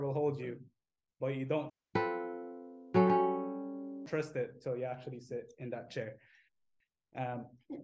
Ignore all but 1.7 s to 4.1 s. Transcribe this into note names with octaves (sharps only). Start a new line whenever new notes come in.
C4 F4 A4 B4
F#3 C#4 A4
G3 C#4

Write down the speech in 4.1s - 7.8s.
trust it till you actually sit in that chair. Um,